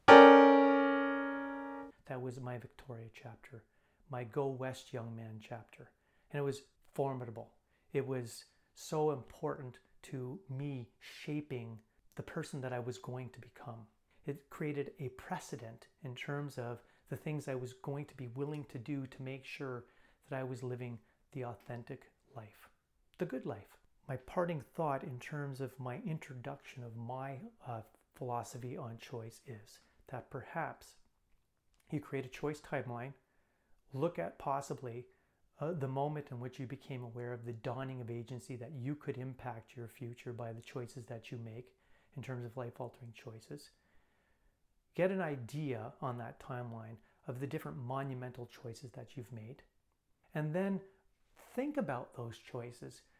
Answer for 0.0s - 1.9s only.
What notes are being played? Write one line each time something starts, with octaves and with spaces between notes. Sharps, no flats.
C#4 A4 A#4 D5 G5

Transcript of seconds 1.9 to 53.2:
That was my Victoria chapter, my Go West Young Man chapter. And it was formidable. It was so important to me shaping the person that I was going to become. It created a precedent in terms of the things I was going to be willing to do to make sure that I was living the authentic life, the good life. My parting thought in terms of my introduction of my uh, philosophy on choice is that perhaps you create a choice timeline, look at possibly uh, the moment in which you became aware of the dawning of agency that you could impact your future by the choices that you make in terms of life altering choices. Get an idea on that timeline of the different monumental choices that you've made. And then think about those choices